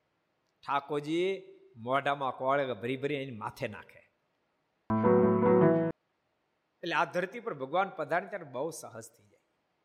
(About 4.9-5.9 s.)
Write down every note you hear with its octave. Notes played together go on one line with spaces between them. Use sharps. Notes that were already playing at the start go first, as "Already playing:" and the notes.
Already playing: A2
F#3 B3
A2
F#3 B3
E3